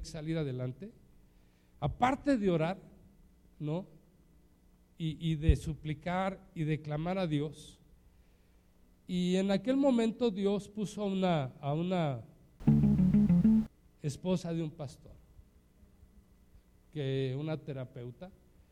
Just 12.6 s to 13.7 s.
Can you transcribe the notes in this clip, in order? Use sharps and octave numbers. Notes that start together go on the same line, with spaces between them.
D2 D3 A3
G#3
F#3
G#3
F3
A3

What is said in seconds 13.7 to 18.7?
esposa de un pastor, que una terapeuta,